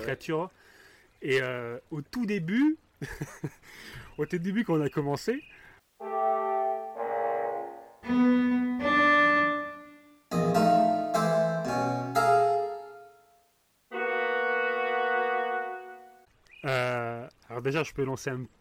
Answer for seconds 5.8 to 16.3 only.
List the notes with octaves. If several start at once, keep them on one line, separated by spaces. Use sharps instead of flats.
A3 G4
C#2 A#2
B3
D4
A#1 E2 D#5
A3 D#4 F4 A5
E3 E4 A4 C5 D6
B2 C#4
G#4 A4 F5 A5 A#5
A#3 B3 F#4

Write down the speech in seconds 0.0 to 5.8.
créatures. Et euh, au tout début, au tout début quand on a commencé,